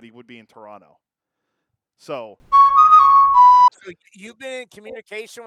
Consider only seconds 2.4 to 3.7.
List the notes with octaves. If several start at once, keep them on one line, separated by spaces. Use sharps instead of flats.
C#6
D#6
D#6
C#6
B5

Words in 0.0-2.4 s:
he would be in Toronto. So